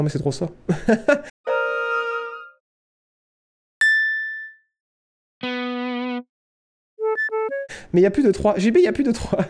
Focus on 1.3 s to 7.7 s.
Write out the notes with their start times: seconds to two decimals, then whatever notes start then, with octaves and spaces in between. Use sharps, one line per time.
1.47 A#4 C5 D5 A#5 D#6 F6
3.81 A6
5.43 B3
7.00 A4
7.16 A6
7.31 A4
7.50 C#5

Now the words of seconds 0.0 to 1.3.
Non, mais c'est trop ça. mais